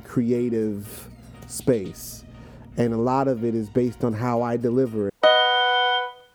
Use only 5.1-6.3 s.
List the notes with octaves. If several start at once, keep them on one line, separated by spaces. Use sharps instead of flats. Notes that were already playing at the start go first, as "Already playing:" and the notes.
B4 D#5 F#5 G7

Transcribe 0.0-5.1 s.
creative space and a lot of it is based on how I deliver